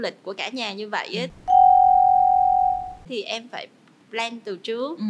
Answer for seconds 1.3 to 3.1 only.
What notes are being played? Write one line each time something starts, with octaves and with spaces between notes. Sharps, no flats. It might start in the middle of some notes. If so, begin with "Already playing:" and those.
F#5 G5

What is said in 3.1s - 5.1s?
thì em phải plan từ trước Ừ.